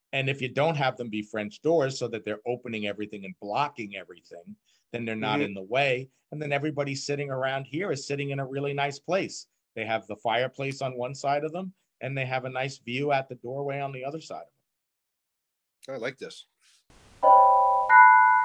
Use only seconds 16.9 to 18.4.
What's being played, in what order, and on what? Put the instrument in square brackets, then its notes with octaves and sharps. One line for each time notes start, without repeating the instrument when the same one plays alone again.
[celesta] C5 C#5 D#5 G5 B5
A5 B5 F#6 A#6 C7